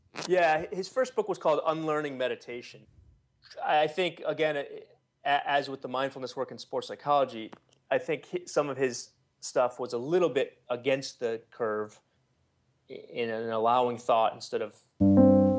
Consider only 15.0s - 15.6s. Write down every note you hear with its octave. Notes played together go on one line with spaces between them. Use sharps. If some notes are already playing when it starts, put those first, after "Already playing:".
Already playing: G2
C4